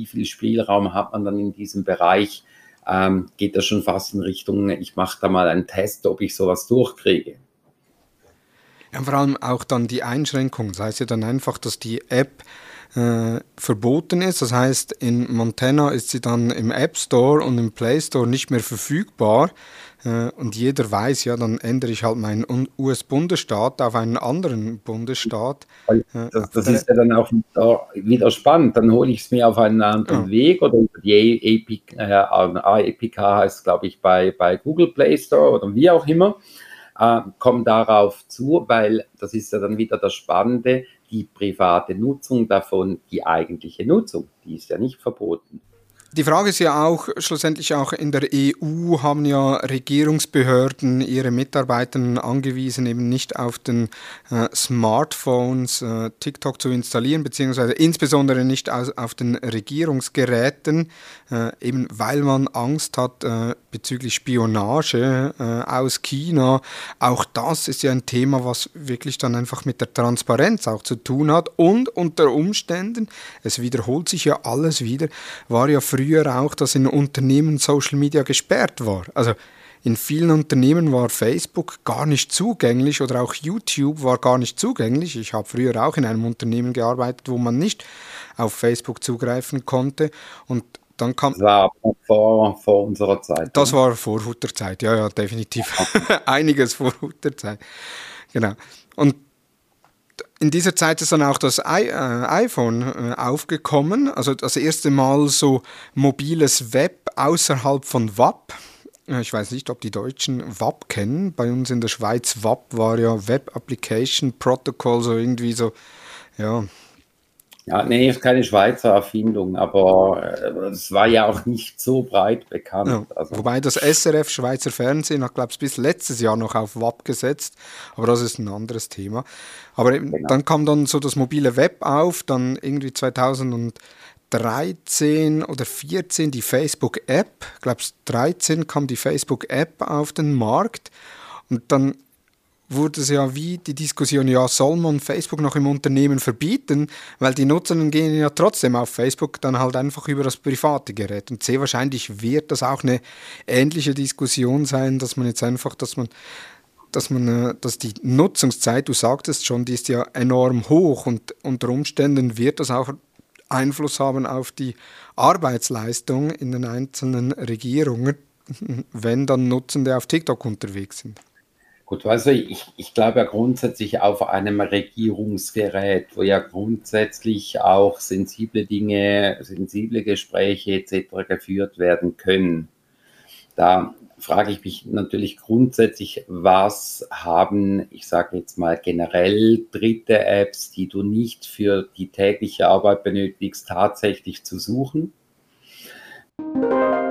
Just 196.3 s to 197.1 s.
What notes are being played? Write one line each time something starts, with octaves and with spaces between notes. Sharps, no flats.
D#4
C4
A#4
G4 C5
D#5
C4
F5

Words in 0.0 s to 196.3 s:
viel Spielraum hat man dann in diesem Bereich? Ähm, geht das schon fast in Richtung, ich mache da mal einen Test, ob ich sowas durchkriege? Ja, vor allem auch dann die Einschränkung. Das heißt ja dann einfach, dass die App äh, verboten ist. Das heißt, in Montana ist sie dann im App Store und im Play Store nicht mehr verfügbar. Äh, und jeder weiß, ja, dann ändere ich halt meinen US-Bundesstaat auf einen anderen Bundesstaat. Äh, das, das ist ja dann auch wieder spannend. Dann hole ich es mir auf einen anderen ja. Weg oder über die APK, äh, APK heißt glaube ich, bei, bei Google Play Store oder wie auch immer äh, komme darauf zu, weil das ist ja dann wieder das Spannende, die private Nutzung davon, die eigentliche Nutzung, die ist ja nicht verboten. Die Frage ist ja auch, schlussendlich auch in der EU haben ja Regierungsbehörden ihre Mitarbeiter angewiesen, eben nicht auf den äh, Smartphones äh, TikTok zu installieren, beziehungsweise insbesondere nicht aus, auf den Regierungsgeräten, äh, eben weil man Angst hat äh, bezüglich Spionage äh, aus China. Auch das ist ja ein Thema, was wirklich dann einfach mit der Transparenz auch zu tun hat und unter Umständen, es wiederholt sich ja alles wieder, war ja früher auch, dass in Unternehmen Social Media gesperrt war. Also in vielen Unternehmen war Facebook gar nicht zugänglich oder auch YouTube war gar nicht zugänglich. Ich habe früher auch in einem Unternehmen gearbeitet, wo man nicht auf Facebook zugreifen konnte. Und dann kam. Das war vor, vor unserer Zeit. Das war vor Hutterzeit, ja, ja, definitiv. Einiges vor Hutterzeit. Genau. Und in dieser Zeit ist dann auch das I äh, iPhone äh, aufgekommen, also das erste Mal so mobiles Web außerhalb von WAP. Äh, ich weiß nicht, ob die Deutschen WAP kennen. Bei uns in der Schweiz WAP war ja Web Application Protocol, so irgendwie so, ja, ja, nee, ist keine Schweizer Erfindung, aber äh, es war ja auch nicht so breit bekannt. Ja, also. Wobei das SRF Schweizer Fernsehen hat, glaube ich, bis letztes Jahr noch auf WAP gesetzt, aber das ist ein anderes Thema. Aber genau. dann kam dann so das mobile Web auf, dann irgendwie 2013 oder 14 die Facebook-App, ich glaube 13 kam die Facebook-App auf den Markt und dann wurde es ja wie die Diskussion, ja, soll man Facebook noch im Unternehmen verbieten, weil die Nutzer gehen ja trotzdem auf Facebook dann halt einfach über das private Gerät. Und sehr wahrscheinlich wird das auch eine ähnliche Diskussion sein, dass man jetzt einfach, dass man dass man, äh, dass die Nutzungszeit, du sagtest schon, die ist ja enorm hoch und unter Umständen wird das auch Einfluss haben auf die Arbeitsleistung in den einzelnen Regierungen, wenn dann Nutzende auf TikTok unterwegs sind. Gut, also ich, ich glaube ja grundsätzlich auf einem Regierungsgerät, wo ja grundsätzlich auch sensible Dinge, sensible Gespräche etc. geführt werden können. Da frage ich mich natürlich grundsätzlich, was haben, ich sage jetzt mal generell dritte Apps, die du nicht für die tägliche Arbeit benötigst, tatsächlich zu suchen?